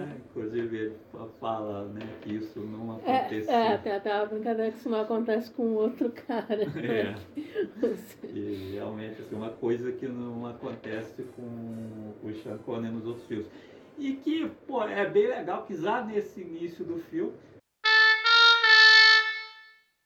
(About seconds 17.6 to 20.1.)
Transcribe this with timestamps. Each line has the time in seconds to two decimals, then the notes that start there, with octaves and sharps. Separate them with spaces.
17.85 A4
18.25 A#4
18.64 A4